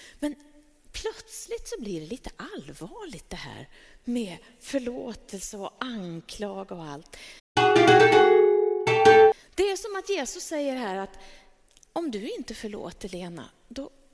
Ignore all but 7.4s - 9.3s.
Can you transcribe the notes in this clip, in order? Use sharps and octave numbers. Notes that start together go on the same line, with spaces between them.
F#4 G#4
F4 G4
F#4 G#4
G4 A4
F#4 G#4
G4 A4
G4 A4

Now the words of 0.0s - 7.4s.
Men plötsligt så blir det lite allvarligt det här med förlåtelse och anklag och allt.